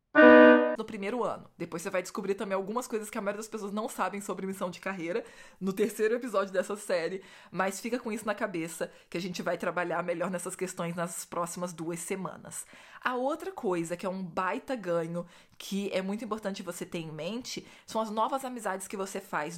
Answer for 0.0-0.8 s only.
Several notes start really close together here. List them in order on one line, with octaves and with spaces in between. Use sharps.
D4 D#4 B3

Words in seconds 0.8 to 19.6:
no primeiro ano. Depois você vai descobrir também algumas coisas que a maioria das pessoas não sabem sobre missão de carreira no terceiro episódio dessa série, mas fica com isso na cabeça que a gente vai trabalhar melhor nessas questões nas próximas duas semanas. A outra coisa que é um baita ganho que é muito importante você ter em mente são as novas amizades que você faz